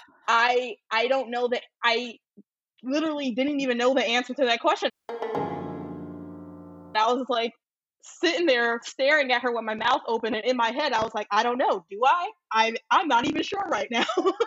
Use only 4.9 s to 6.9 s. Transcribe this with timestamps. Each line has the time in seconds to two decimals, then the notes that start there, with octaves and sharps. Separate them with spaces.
5.09 A#3
5.22 A3
5.34 F#2 D3 F3 G#3 A#3 D#4